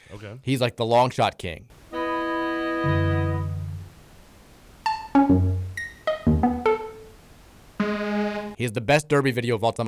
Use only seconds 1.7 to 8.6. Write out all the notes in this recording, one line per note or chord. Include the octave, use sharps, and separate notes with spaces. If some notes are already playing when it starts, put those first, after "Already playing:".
B3 E4 D#5
F#2 D3 E3
A5
C#4
F#2
A#6
D#5
D#2
B3
A4
G#3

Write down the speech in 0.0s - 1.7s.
Okay. He's like the long shot king.